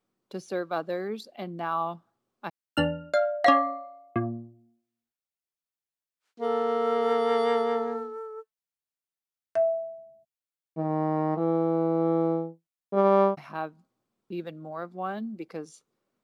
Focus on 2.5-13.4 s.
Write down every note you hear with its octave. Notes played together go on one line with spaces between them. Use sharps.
E2 D4 F6
D5 F5
C#4 C#5 F5 D6 C7
A#2
A#3 A4
E5
D#3
E3
G3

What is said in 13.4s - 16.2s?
have even more of one because